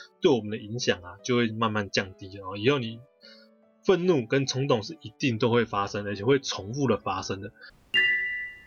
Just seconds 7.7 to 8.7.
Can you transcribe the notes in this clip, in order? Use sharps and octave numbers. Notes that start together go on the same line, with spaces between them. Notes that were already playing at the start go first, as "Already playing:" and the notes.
A6 B6 F7